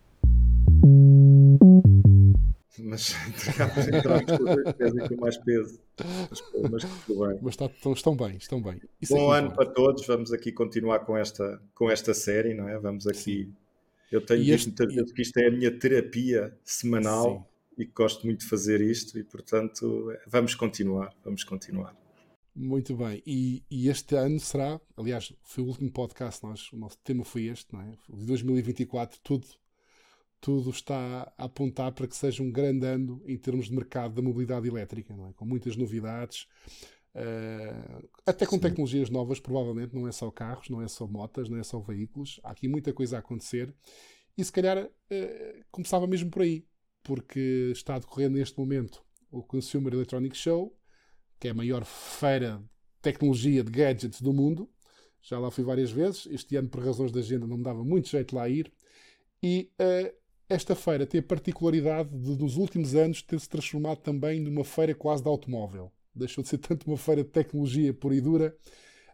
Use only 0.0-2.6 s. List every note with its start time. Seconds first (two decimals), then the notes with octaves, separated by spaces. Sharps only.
0.24 A#1
0.68 D#2
0.83 C#3
1.61 F#3
1.85 G2
2.05 G2
2.35 F#1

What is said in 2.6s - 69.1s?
mas entramos com mais peso. Mas, mas bem. Mas está, estão bem, estão bem. Isso Bom ano para todos, vamos aqui continuar com esta, com esta série, não é? Vamos aqui. Sim. Eu tenho e dito muitas vezes que isto é a minha terapia semanal Sim. e gosto muito de fazer isto e, portanto, vamos continuar, vamos continuar. Muito bem. E, e, este ano será, aliás, foi o último podcast, nós, o nosso tema foi este, não é? De 2024, tudo, tudo está a apontar para que seja um grande ano em termos de mercado da mobilidade elétrica, não é? Com muitas novidades, uh, até com Sim. tecnologias novas, provavelmente, não é só carros, não é só motas, não é só veículos, há aqui muita coisa a acontecer. E se calhar uh, começava mesmo por aí, porque está a decorrer neste momento o Consumer Electronics Show, que é a maior feira de tecnologia de gadgets do mundo. Já lá fui várias vezes. Este ano, por razões de agenda, não me dava muito jeito lá ir. E uh, esta feira tem a particularidade de, nos últimos anos, ter se transformado também numa feira quase de automóvel. Deixou de ser tanto uma feira de tecnologia pura e dura.